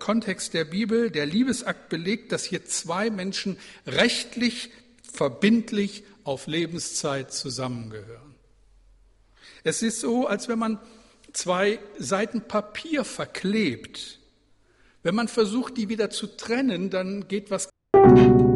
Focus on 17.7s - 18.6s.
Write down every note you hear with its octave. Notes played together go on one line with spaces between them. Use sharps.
G4
C#2 B2 G3 F#4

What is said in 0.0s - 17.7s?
Kontext der Bibel, der Liebesakt belegt, dass hier zwei Menschen rechtlich, verbindlich auf Lebenszeit zusammengehören. Es ist so, als wenn man zwei Seiten Papier verklebt. Wenn man versucht, die wieder zu trennen, dann geht was